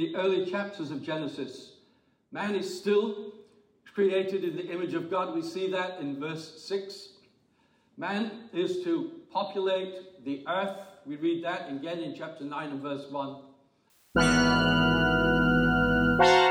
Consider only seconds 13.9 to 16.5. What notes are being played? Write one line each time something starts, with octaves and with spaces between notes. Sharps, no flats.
G#1 E3 B3 F6 F#6
F#4 C5 F5 F#5 A5 A#5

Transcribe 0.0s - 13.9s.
the early chapters of Genesis. Man is still created in the image of God. We see that in verse 6. Man is to populate the earth. We read that again in chapter 9 and verse 1.